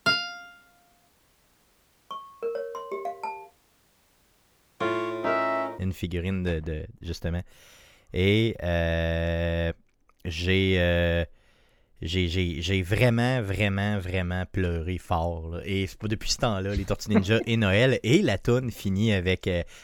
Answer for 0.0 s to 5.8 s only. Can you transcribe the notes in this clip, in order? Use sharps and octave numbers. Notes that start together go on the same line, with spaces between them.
F5
C#6
A#4
C#5
C6
G4
F5
A5
A2 F4 C#5
C#4 D#4 A#4 E5